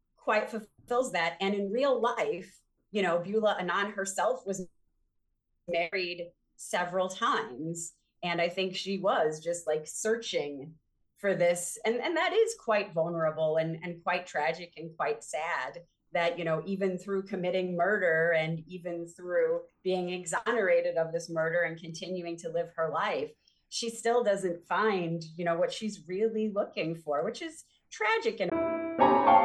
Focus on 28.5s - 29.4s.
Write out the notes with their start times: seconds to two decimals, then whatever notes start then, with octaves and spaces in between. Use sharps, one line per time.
28.52 E4
28.98 C4 G4 C#5 G#5 A#5 B5
29.26 F5 G5 A5 C#6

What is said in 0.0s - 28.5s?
quite fulfills that. And in real life, you know, Beulah Annan herself was married several times. And I think she was just like searching for this and and that is quite vulnerable and and quite tragic and quite sad that you know even through committing murder and even through being exonerated of this murder and continuing to live her life she still doesn't find you know what she's really looking for which is tragic in